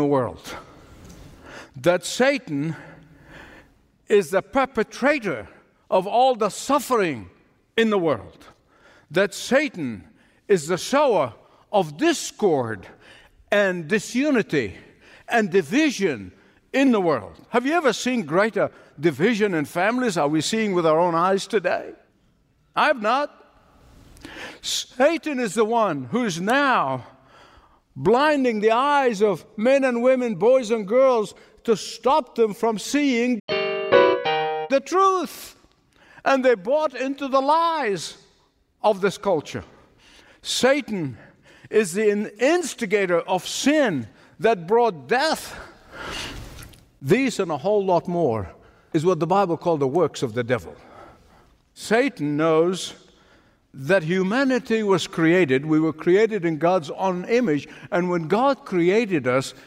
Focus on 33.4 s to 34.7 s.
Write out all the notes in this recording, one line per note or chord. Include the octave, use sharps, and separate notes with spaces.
G4 A4 D#5
E4 F#4 G4 B4 C#5
A#4 D#5 G5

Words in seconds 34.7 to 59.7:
the truth. And they bought into the lies of this culture. Satan is the instigator of sin that brought death. These and a whole lot more is what the Bible called the works of the devil. Satan knows that humanity was created. We were created in God's own image. And when God created us,